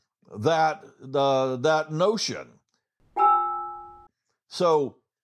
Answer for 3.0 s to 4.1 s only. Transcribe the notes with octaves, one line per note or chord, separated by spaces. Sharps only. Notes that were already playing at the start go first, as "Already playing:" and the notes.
F4 G5 G#5 B5 E6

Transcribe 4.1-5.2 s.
So,